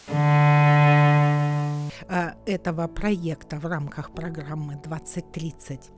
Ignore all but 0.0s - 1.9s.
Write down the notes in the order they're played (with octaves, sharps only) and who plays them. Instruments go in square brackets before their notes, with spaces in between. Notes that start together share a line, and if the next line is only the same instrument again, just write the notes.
[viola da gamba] D3